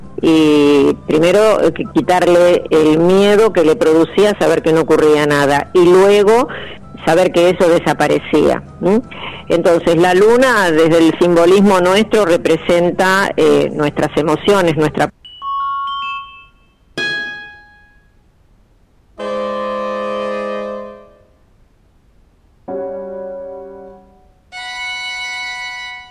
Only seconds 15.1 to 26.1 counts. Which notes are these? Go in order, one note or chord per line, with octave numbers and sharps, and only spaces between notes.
F#7
C#6
F6
G7
E7
G#5
G#3 E4 C5 D5 D#5
G3 C#4 F#4
F#5 B5